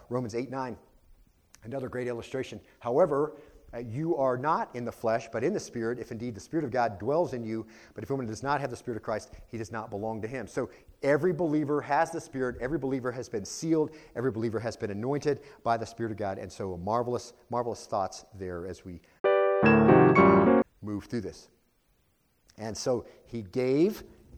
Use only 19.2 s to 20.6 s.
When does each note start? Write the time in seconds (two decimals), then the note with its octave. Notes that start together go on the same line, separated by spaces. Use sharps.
19.24 G4 B4 D5
19.62 D2 A2 A3 A#4 G#6 E7
19.88 G#2 C3 D#3 F3 F#4 G4
20.15 A1 F#2 G3 F4 C#6 C#7
20.46 A#3 C#4 F#4 C5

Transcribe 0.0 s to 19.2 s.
Romans 8 9, another great illustration. However, uh, you are not in the flesh, but in the Spirit, if indeed the Spirit of God dwells in you. But if anyone does not have the Spirit of Christ, he does not belong to him. So every believer has the Spirit. Every believer has been sealed. Every believer has been anointed by the Spirit of God. And so marvelous, marvelous thoughts there as we